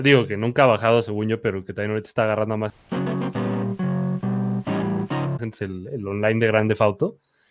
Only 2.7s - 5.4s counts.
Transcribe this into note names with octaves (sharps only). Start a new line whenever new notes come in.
C#3 F#3 A#3 C4
A3 B3
A#3 C4
A#2 G3 B3 C#4
C#3 F#3
B2 G3
A2 E3 G3 C#4 D#4
C#3 F3 C#4 D#4